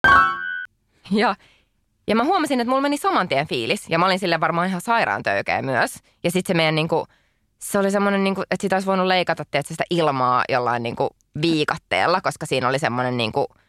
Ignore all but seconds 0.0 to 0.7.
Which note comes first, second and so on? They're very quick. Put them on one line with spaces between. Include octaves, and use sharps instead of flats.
G6 C#6 F#6 E6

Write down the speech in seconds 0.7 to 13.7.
Ja, ja mä huomasin, että mulla meni saman tien fiilis ja mä olin sille varmaan ihan sairaan töykeä myös. Ja sitten se meidän niin kuin, se oli semmoinen, niin kuin, että sitä olisi voinut leikata tietysti sitä ilmaa jollain niin kuin viikatteella, koska siinä oli semmoinen, niin kuin,